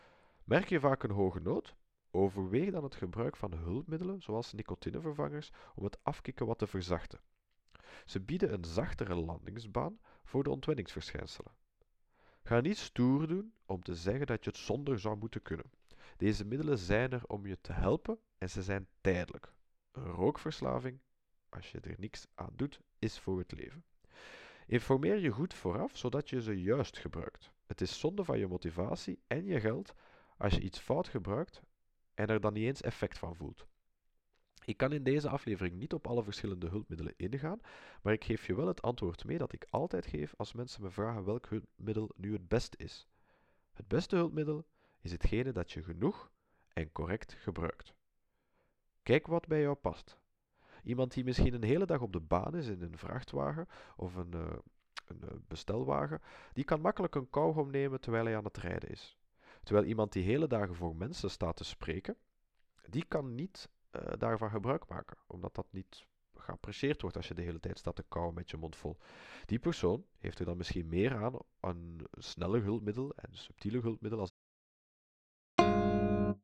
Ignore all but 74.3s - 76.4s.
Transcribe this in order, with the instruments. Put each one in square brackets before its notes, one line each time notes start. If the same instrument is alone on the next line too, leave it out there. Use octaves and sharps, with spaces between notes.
[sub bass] E1 [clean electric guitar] G2 G#3 F4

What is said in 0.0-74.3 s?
Merk je vaak een hoge nood? Overweeg dan het gebruik van hulpmiddelen zoals nicotinevervangers om het afkicken wat te verzachten. Ze bieden een zachtere landingsbaan voor de ontwenningsverschijnselen. Ga niet stoer doen om te zeggen dat je het zonder zou moeten kunnen. Deze middelen zijn er om je te helpen en ze zijn tijdelijk. Een rookverslaving, als je er niks aan doet, is voor het leven. Informeer je goed vooraf, zodat je ze juist gebruikt. Het is zonde van je motivatie en je geld als je iets fout gebruikt en er dan niet eens effect van voelt. Ik kan in deze aflevering niet op alle verschillende hulpmiddelen ingaan, maar ik geef je wel het antwoord mee dat ik altijd geef als mensen me vragen welk hulpmiddel nu het beste is. Het beste hulpmiddel is hetgene dat je genoeg en correct gebruikt. Kijk wat bij jou past. Iemand die misschien een hele dag op de baan is in een vrachtwagen of een, uh, een uh, bestelwagen, die kan makkelijk een kauwgom nemen terwijl hij aan het rijden is. Terwijl iemand die hele dagen voor mensen staat te spreken, die kan niet uh, daarvan gebruik maken, omdat dat niet geapprecieerd wordt als je de hele tijd staat te kauwen met je mond vol. Die persoon heeft er dan misschien meer aan een sneller hulpmiddel en subtiele hulpmiddel als